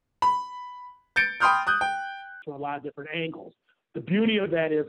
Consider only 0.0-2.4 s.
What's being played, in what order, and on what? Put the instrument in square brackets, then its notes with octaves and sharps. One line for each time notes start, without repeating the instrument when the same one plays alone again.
[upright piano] B5
G6 A6 C#7 D7
G5 B5 C6 D#6 F6 G6
D#6 F#6 G6
G5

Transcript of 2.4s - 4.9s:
from a lot of different angles. The beauty of that is